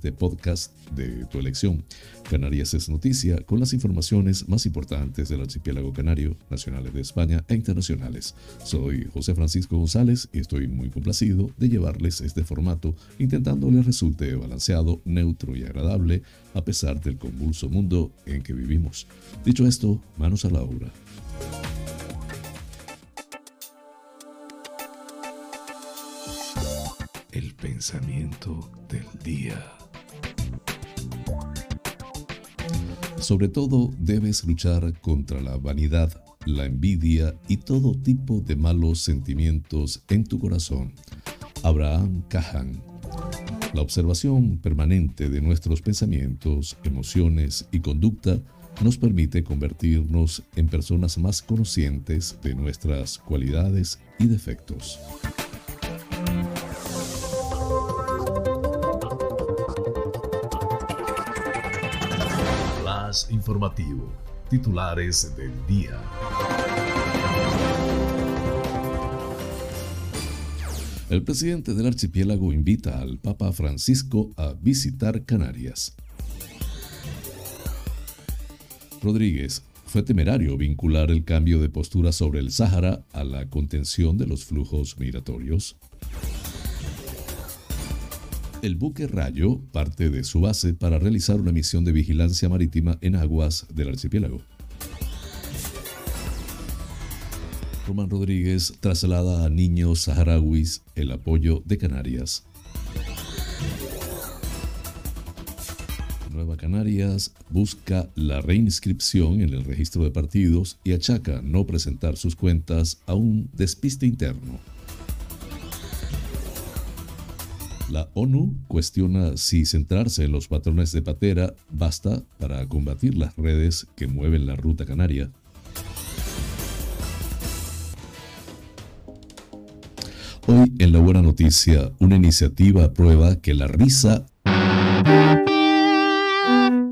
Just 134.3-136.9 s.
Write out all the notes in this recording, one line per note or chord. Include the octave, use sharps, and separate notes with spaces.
G2 F#3
D#2 D#3 D4 G4
D#4 G4
B3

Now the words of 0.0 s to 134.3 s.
de podcast de tu elección. Canarias es Noticia con las informaciones más importantes del archipiélago canario, nacionales de España e internacionales. Soy José Francisco González y estoy muy complacido de llevarles este formato, intentando les resulte balanceado, neutro y agradable a pesar del convulso mundo en que vivimos. Dicho esto, manos a la obra. El pensamiento del día. Sobre todo debes luchar contra la vanidad, la envidia y todo tipo de malos sentimientos en tu corazón. Abraham Cahan la observación permanente de nuestros pensamientos, emociones y conducta nos permite convertirnos en personas más conscientes de nuestras cualidades y defectos. Informativo. Titulares del día. El presidente del archipiélago invita al Papa Francisco a visitar Canarias. Rodríguez, fue temerario vincular el cambio de postura sobre el Sáhara a la contención de los flujos migratorios. El buque Rayo parte de su base para realizar una misión de vigilancia marítima en aguas del archipiélago. Román Rodríguez traslada a niños saharauis el apoyo de Canarias. Nueva Canarias busca la reinscripción en el registro de partidos y achaca no presentar sus cuentas a un despiste interno. La ONU cuestiona si centrarse en los patrones de patera basta para combatir las redes que mueven la ruta canaria. Hoy en la buena noticia, una iniciativa prueba que la risa